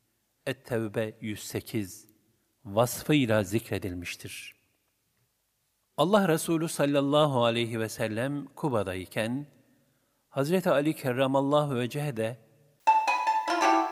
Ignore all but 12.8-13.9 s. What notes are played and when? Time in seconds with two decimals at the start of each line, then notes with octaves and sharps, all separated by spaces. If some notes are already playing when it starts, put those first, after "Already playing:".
12.87 A5
13.07 G#5 B5
13.27 A5
13.48 E4 F4
13.61 E4 F#4 G4 A4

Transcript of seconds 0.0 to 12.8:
Et-Tevbe 108 vasfıyla zikredilmiştir. Allah Resulü sallallahu aleyhi ve sellem Kuba'dayken Hazreti Ali kerramallahu vecehe de